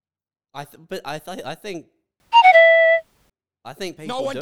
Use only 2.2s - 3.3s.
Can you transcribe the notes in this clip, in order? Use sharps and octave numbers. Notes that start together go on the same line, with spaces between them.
A#5
F#5
E5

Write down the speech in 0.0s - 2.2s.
I th- but I th- I think